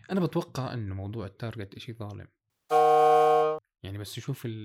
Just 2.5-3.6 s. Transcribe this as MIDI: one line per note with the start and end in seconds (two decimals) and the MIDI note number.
2.71 3.54 51
2.71 3.41 78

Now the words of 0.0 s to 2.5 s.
أنا بتوقع انه موضوع ال target إشي ظالم.